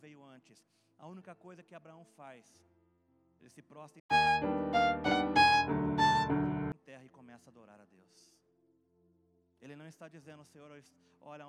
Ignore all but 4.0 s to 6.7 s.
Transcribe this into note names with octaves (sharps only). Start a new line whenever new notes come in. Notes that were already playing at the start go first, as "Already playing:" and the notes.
D#2 G#5
D#3 G3 B3 D4
D#2 F5
D#3 G3 B3 D4 F#5
E1 G#5
D2 D3 F#3 A3
E1 A5
D2 D3 F#3 A3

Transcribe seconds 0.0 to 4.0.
veio antes? A única coisa que Abraão faz, ele se prostra